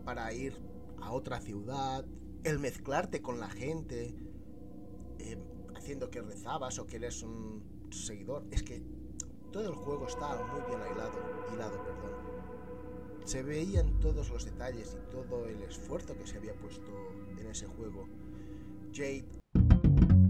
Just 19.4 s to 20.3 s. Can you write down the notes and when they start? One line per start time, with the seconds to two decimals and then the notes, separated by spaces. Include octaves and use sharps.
19.55 A#1 E2
19.70 F3
19.84 F#1
19.97 E3 G3
20.10 F#2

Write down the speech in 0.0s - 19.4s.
para ir a otra ciudad, el mezclarte con la gente, eh, haciendo que rezabas o que eres un seguidor. Es que todo el juego estaba muy bien hilado, hilado perdón. Se veían todos los detalles y todo el esfuerzo que se había puesto en ese juego. Jade